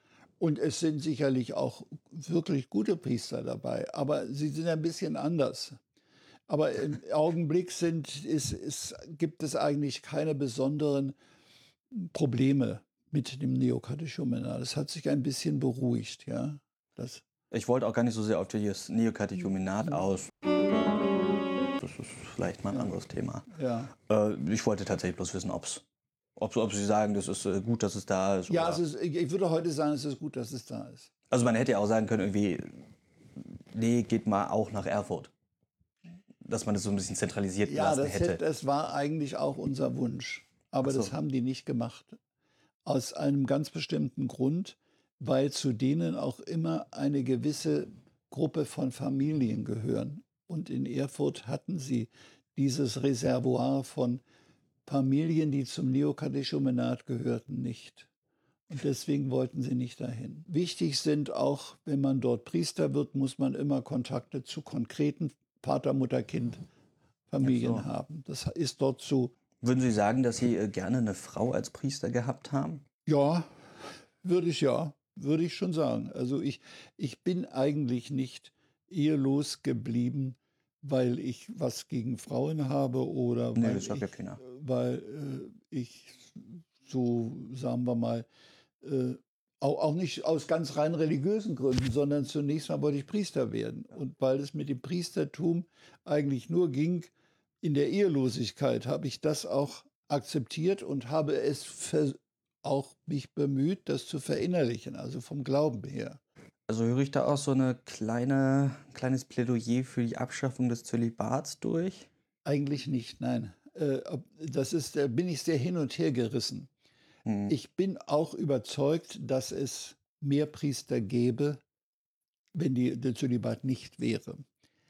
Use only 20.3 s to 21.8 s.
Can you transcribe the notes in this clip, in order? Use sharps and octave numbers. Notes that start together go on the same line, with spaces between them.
F#3 D4
G3
A3 C#4
G#3
G3 C#4
F#3
G3
G#3
C4